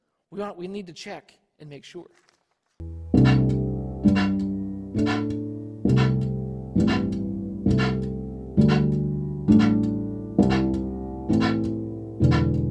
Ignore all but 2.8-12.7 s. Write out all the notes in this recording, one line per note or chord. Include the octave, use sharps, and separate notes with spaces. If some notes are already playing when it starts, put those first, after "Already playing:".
Already playing: E2
C2 C3 A3 D4
G2 G3 D4
A2 A3 D4
C2 C3 A3
A1 G2 E3 G3 C4
C2 C3 A3 C4
D2 D3 G3
A1 A2 G3 D4
C2 C3 G3 C4 E4
A2 E3 C4 E4
E1 E2 D3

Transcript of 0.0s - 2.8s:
We, want, we need to check and make sure.